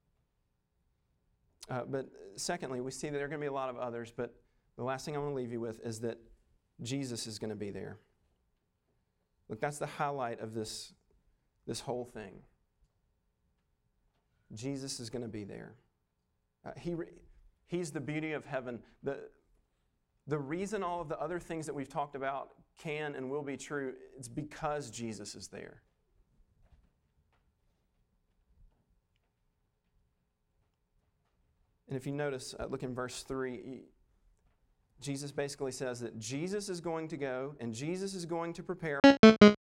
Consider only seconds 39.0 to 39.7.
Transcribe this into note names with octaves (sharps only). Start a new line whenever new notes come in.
C#4
A3
G#3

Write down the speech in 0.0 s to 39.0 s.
Uh, but secondly, we see that there are going to be a lot of others, but the last thing I want to leave you with is that Jesus is going to be there. Look, that's the highlight of this, this whole thing. Jesus is going to be there. Uh, he, he's the beauty of heaven. The, the reason all of the other things that we've talked about can and will be true, it's because Jesus is there. And if you notice, uh, look in verse 3, Jesus basically says that Jesus is going to go and Jesus is going to prepare